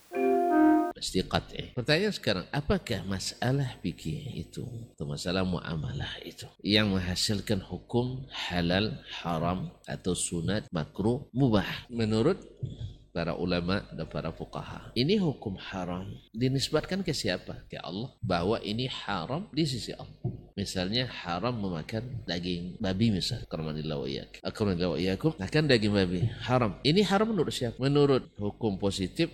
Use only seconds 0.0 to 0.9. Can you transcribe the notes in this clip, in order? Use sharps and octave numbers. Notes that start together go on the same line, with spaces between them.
C4 F4 G4 C5
D#4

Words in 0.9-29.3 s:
mesti qat'i. Pertanyaan sekarang, apakah masalah fikih itu atau masalah muamalah itu yang menghasilkan hukum halal, haram atau sunat, makruh, mubah menurut para ulama dan para fuqaha. Ini hukum haram dinisbatkan ke siapa? Ke Allah. Bahwa ini haram di sisi Allah. Misalnya haram memakan daging babi misal. Karmanillah wa iyak. Karmanillah wa iyakum. Makan daging babi. Haram. Ini haram menurut siapa? Menurut hukum positif